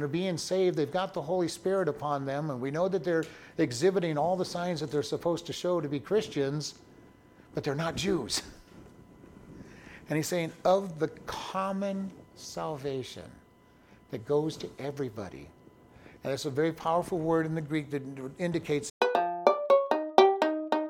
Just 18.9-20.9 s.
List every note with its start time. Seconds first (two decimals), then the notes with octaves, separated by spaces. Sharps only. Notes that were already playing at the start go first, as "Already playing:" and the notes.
19.02 B4
19.15 F3
19.47 D5
19.70 C#5
19.91 D#4
20.18 G4
20.42 D#4
20.72 D#4